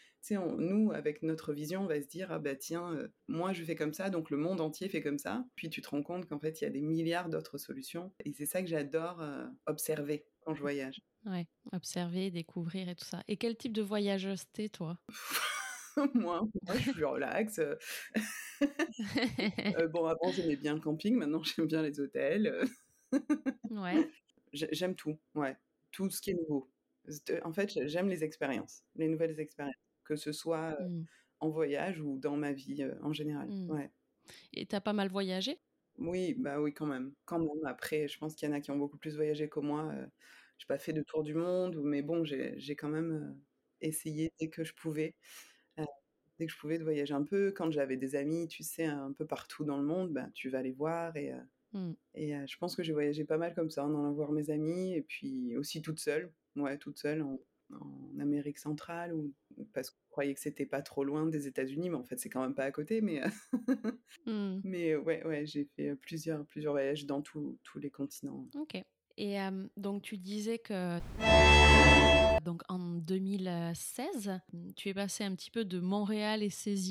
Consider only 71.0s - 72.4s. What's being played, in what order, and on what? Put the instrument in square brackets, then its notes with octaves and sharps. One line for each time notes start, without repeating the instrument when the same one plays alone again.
[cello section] D2 A3 [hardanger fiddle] A4 E5